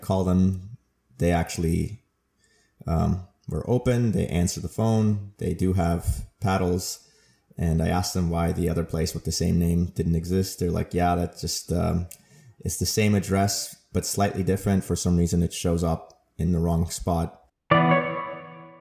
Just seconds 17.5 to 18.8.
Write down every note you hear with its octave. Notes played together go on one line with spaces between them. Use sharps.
E3 B3 D5
C#5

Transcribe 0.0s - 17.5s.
call them. They actually um, were open. They answer the phone. They do have paddles. And I asked them why the other place with the same name didn't exist. They're like, yeah, that's just, um, it's the same address, but slightly different. For some reason, it shows up in the wrong spot.